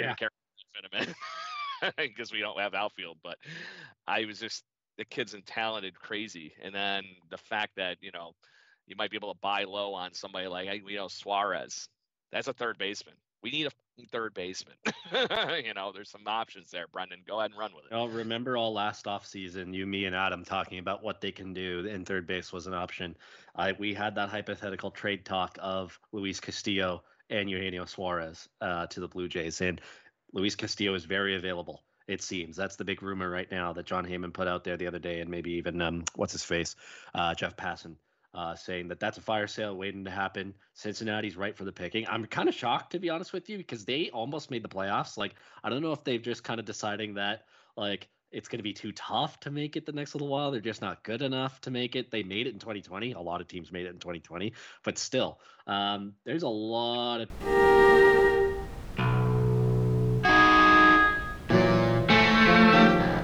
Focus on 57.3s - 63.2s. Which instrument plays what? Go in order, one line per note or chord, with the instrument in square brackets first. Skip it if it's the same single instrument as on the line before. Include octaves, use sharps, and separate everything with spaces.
[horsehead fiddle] G4 A#4
[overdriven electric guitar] B1
[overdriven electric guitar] D#4 F#4 [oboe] G#4
[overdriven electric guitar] A#2 [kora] E3 F#3 D5
[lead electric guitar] A3 [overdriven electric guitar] C5 G#5
[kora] F3 C#5
[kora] D#3 F3 C#4 [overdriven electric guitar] G4
[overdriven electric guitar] B1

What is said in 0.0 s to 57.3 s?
didn't care fit him in. because we don't have outfield. But I was just the kid's and talented crazy, and then the fact that you know you might be able to buy low on somebody like you know Suarez. That's a third baseman. We need a third baseman. you know, there's some options there, Brendan. Go ahead and run with it. Well, remember all last off season, you, me, and Adam talking about what they can do, and third base was an option. I we had that hypothetical trade talk of Luis Castillo and Eugenio Suarez uh, to the Blue Jays, and Luis Castillo is very available. It seems that's the big rumor right now that Jon Heyman put out there the other day, and maybe even um, what's his face, uh, Jeff Passan, uh, saying that that's a fire sale waiting to happen. Cincinnati's right for the picking. I'm kind of shocked to be honest with you because they almost made the playoffs. Like I don't know if they've just kind of deciding that like it's going to be too tough to make it the next little while. They're just not good enough to make it. They made it in 2020. A lot of teams made it in 2020, but still, um, there's a lot of